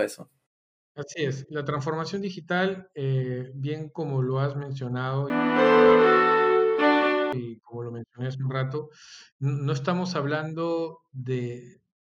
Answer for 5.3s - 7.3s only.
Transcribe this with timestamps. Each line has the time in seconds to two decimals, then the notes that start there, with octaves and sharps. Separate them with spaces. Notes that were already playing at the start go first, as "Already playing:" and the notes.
Already playing: E3 B3 D4
5.57 A4 C5
5.98 F#4 A4
6.78 D4 F#4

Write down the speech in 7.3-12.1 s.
y como lo mencioné hace un rato, no estamos hablando de,